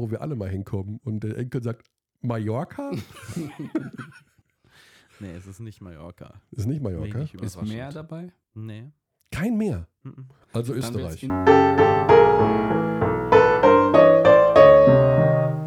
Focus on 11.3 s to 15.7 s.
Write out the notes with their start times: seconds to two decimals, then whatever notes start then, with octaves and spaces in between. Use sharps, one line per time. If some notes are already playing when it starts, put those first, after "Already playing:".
Already playing: F#2
11.46 C#3 G4 A4
11.78 G#1 G4 A4
12.09 B1 G#4 A#4
12.39 A2
12.70 E3
13.01 B1
13.32 A1 A4 B4
13.63 G2 A#4 C5
13.94 E3 C#5 D#5
14.24 A1 C5 D5
14.56 D2 C#5 D#5
14.87 C3
15.18 D#3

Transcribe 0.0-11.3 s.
wo wir alle mal hinkommen. Und der Enkel sagt: Mallorca? nee, es ist nicht Mallorca. Ist nicht Mallorca? Ist Meer dabei? Nee. Kein Meer. Also Dann Österreich. Dann